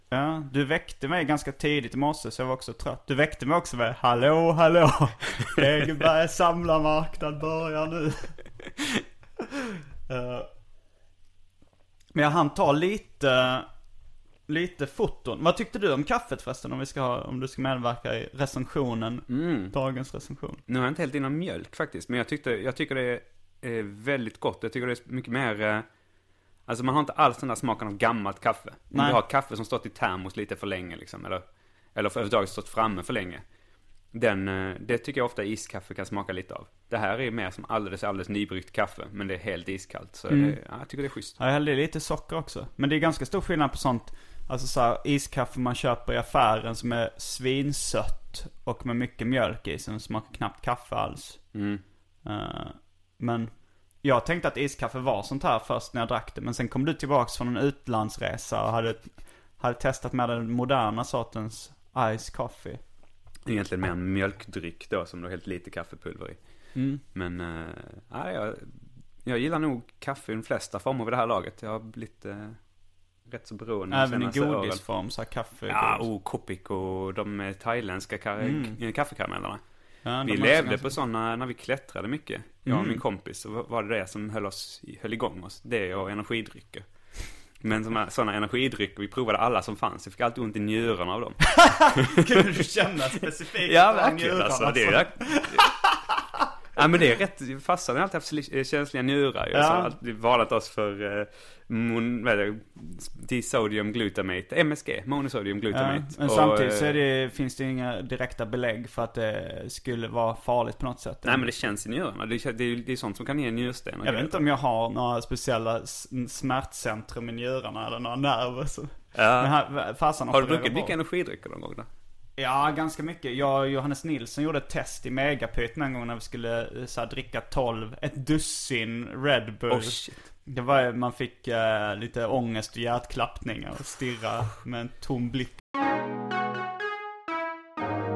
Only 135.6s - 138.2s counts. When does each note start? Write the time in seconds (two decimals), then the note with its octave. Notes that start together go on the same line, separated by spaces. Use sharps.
135.74 C#4
135.81 B2 G#3 D#4
136.31 F#4
136.54 F#4
136.80 G#4
137.28 E4
137.77 G#2 F#3 A#3 D#4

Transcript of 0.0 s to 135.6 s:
Ja, du väckte mig ganska tidigt i morse så jag var också trött. Du väckte mig också med Hallå, hallå! Egebergs samlarmarknad börjar nu. Eh, Men jag hann ta lite, lite foton. Vad tyckte du om kaffet förresten? Om, vi ska ha, om du ska medverka i recensionen. Dagens recension. Nu har jag inte helt innan mjölk faktiskt, men jag, tyckte, jag tycker det är väldigt gott. Jag tycker det är mycket mer... eh, Alltså man har inte alls den där smaken av gammalt kaffe. Om Nej. du har kaffe som stått i termos lite för länge liksom, eller, eller för överhuvudtaget stått framme för länge. Den, eh, det tycker jag ofta iskaffe kan smaka lite av. Det här är mer som alldeles, alldeles nybryggt kaffe, men det är helt iskallt. Så Mm. det, ja, jag tycker det är schysst. Ja, jag hällde lite socker också. Men det är ganska stor skillnad på sånt, alltså så här, iskaffe man köper i affären som är svinsött och med mycket mjölk i som smakar knappt kaffe alls. Mm. Eh, men jag tänkte att iskaffe var sånt här först när jag drack det. Men sen kom du tillbaks från en utlandsresa och hade, hade testat med den moderna sortens ice coffee. Egentligen mer en mjölkdryck då som du har helt lite kaffepulver i. Mm. Men, ja, jag, jag gillar nog kaffe i de flesta former vid det här laget. Jag har blivit eh, rätt så beroende de Även i godisform, så här kaffe. Ja, och Kopik och de eh, thailändska kar- Mm. kaffekaramellerna. Ja, Vi levde ganska- på sådana när vi klättrade mycket. Jag och Mm. min kompis. Så var det det som höll, oss, höll igång oss. Det och energidrycker. Men sådana, energidrycker, vi provade alla som fanns. Jag fick alltid ont i njurarna av dem. Kunde du känna specifikt? Ja, verkligen alltså. Det är, ja, men det är rätt. Farsan har alltid haft sli- känsliga njurar ju. Ja. Så har alltid varnat oss för eh, mon, vad är det, disodium glutamate. MSG, monosodium Ja, glutamate. men Och, samtidigt så eh, det, finns det inga direkta belägg för att det skulle vara farligt på något sätt. Nej men det känns i njurarna. Det, är- det, är- det är sånt som kan ge njursten Jag vet inte om jag har några speciella smärtcentrum i njurarna eller några nerver. Så. Men Ja. här, farsan Har du druckit mycket energidrycker någon gång då? Ja, ganska mycket. Jag och Johannes Nilsson gjorde ett test i Megapyt en gång när vi skulle eh, så här, dricka 12, ett dussin Red Bull. Oh shit. Det var, man fick eh, lite ångest och hjärtklappningar och stirra med en tom blick